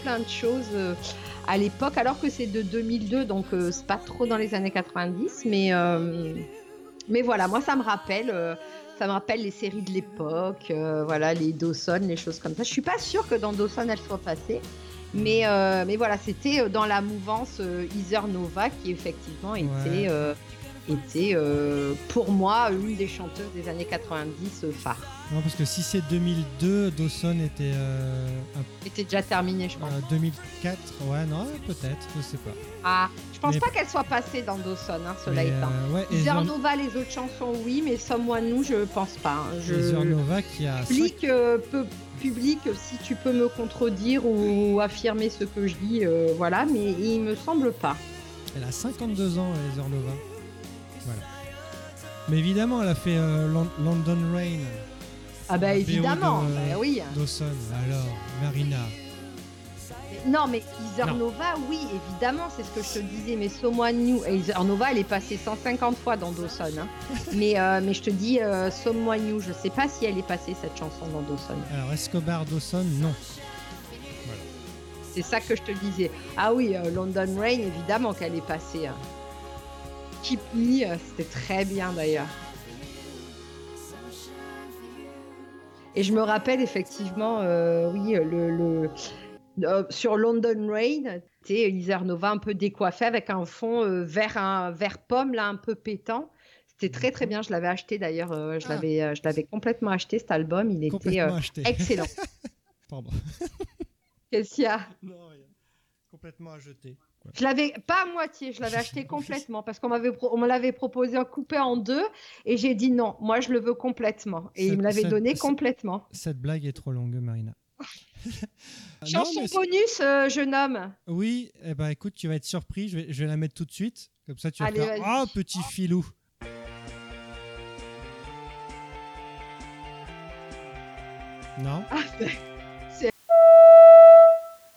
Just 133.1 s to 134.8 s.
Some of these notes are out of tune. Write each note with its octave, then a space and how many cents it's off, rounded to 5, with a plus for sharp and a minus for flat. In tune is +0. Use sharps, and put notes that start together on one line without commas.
E5 +5